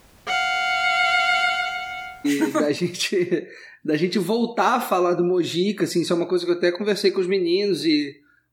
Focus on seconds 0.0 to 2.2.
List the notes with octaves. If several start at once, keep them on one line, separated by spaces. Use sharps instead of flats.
F5 F#5